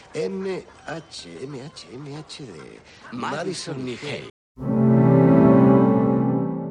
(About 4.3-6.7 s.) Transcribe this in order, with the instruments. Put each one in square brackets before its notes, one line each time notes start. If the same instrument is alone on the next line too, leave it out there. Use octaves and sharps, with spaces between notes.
[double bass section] C3 E3 G3 A3 C#4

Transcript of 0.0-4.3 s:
MH, MH, MH de Madison y Hay.